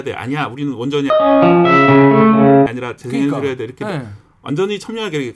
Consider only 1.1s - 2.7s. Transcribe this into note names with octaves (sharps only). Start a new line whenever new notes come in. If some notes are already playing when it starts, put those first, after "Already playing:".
Already playing: D#5
C#4
F3
C#3 E5
C#3
A3
C#3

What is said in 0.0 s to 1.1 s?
돼. 아니야, 우리는 원전이